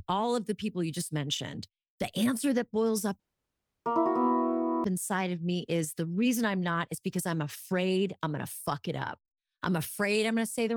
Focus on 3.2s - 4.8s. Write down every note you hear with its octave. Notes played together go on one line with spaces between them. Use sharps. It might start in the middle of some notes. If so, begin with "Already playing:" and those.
A#3
E4
F#4
B3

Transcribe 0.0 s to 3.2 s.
all of the people you just mentioned? The answer that boils up